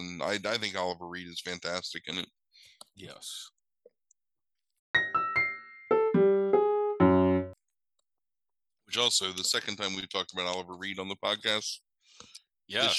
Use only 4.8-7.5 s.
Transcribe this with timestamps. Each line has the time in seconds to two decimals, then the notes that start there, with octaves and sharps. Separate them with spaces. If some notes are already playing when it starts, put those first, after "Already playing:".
4.95 A#6
5.15 E6
5.36 C7
5.91 A4
6.14 G3
6.53 G#4
7.00 F#2